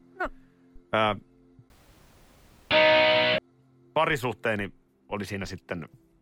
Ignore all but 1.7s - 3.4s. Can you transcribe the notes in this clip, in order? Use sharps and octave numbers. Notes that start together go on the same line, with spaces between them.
F#3 B3 D#4